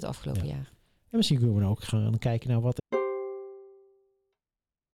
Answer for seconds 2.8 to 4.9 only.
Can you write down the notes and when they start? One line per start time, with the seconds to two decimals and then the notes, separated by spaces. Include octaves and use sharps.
2.92 G4 C5